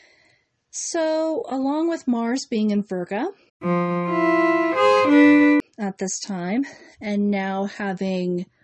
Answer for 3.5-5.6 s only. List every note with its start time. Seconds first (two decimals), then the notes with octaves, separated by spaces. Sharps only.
3.64 F3
4.06 E4 F4
4.75 G#4 C5
5.08 D4 B4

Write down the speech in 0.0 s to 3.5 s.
so, along with Mars being in Virgo,